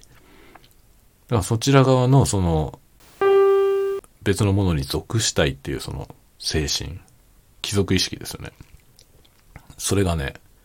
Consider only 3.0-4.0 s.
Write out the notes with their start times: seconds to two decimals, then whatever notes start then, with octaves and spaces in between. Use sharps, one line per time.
3.21 G4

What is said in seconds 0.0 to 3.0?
だからそちら側のその